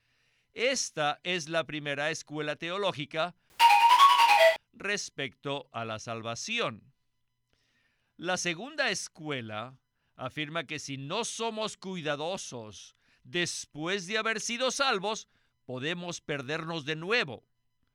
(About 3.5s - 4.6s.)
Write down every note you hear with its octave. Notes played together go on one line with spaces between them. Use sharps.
A#5
G#5
A#5
B5
C#6
B5
A#5
G#5
E5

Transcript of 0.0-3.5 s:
Esta es la primera escuela teológica